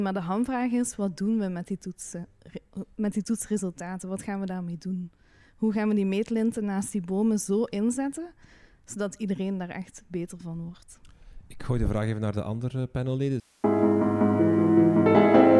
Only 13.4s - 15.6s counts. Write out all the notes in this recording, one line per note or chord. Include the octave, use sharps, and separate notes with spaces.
G#2 E4 G#4
G#2
G#2
G#2
E3
E3
E3
G#2
A4
G#2 E4 G#4
G#2 C4 E4